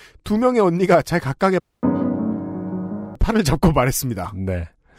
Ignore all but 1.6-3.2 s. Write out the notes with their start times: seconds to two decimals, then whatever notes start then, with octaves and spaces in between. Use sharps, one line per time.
1.83 G#1 F#2 C#3 G#3 B3 D#4
2.01 B3
2.19 A3
2.54 F#3
2.73 F#3
2.91 G#3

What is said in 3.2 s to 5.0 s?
팔을 잡고 말했습니다. 네.